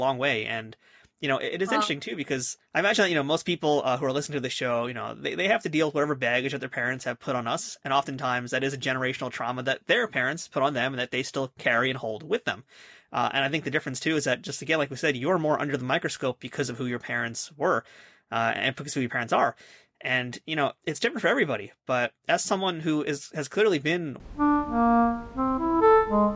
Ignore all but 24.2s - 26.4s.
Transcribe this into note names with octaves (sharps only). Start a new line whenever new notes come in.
D4
A#3
C4
E4
A4
G#3